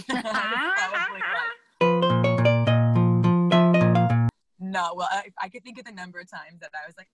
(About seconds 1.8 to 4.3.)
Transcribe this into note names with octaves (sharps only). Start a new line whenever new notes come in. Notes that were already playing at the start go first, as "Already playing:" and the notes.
F3 B4
C5
A#2
C#5
A#2
D5
A#2 D#5
F3
F3
F3 E5
D#5
A#2
F5
A#2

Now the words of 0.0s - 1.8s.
probably like,